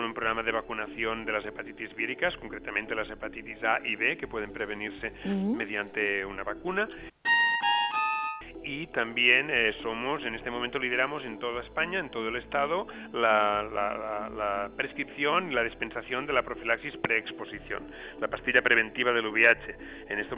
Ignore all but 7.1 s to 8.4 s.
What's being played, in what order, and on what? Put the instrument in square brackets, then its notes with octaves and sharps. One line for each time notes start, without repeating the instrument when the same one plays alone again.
[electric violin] A#5 A#6
G#5 A#5
A5 D#6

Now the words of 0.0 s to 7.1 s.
un programa de vacunación de las hepatitis víricas, concretamente las hepatitis A y B, que pueden prevenirse mediante una vacuna.